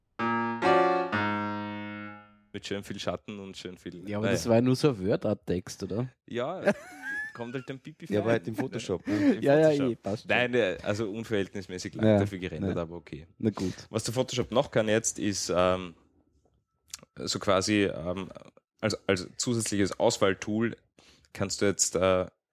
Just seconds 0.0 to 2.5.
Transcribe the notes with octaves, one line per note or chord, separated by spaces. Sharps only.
A#2
F3 C#4 F#4 D5
G#2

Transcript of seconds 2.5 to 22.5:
Mit schön viel Schatten und schön viel. Ja, aber Naja. das war ja nur so ein Word-Art-Text, oder? Ja, kommt halt ein Pipi ja, war halt im Photoshop. Ne? Im Ja, ja, Photoshop. eh, passt. Nein, äh, also unverhältnismäßig lang Ja, dafür gerendert, ja. aber okay. Na gut. Was der Photoshop noch kann jetzt, ist ähm, so quasi ähm, als, als zusätzliches Auswahltool kannst du jetzt äh,